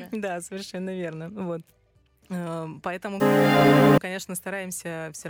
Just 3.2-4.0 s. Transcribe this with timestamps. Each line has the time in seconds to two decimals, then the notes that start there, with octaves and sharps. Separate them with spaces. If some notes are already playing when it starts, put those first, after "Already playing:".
Already playing: D3 G#3 C4
3.42 F5